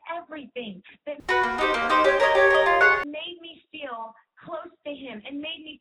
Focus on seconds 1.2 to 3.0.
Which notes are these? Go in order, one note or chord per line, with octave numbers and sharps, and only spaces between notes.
F#4 B4
A#3
D#4 G4 C5
A#3
D#4 G4 C5
G4 C#5
A#4 C#5 D#5
G4 C#5
A#4 D#5
F4
G#4 C#5 F#5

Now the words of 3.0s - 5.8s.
made me feel close to Him and made me